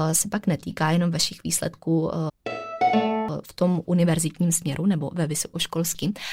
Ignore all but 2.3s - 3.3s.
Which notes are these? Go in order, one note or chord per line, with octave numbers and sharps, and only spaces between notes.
E5
F#5
A3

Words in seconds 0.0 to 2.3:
se pak netýká jenom vašich výsledků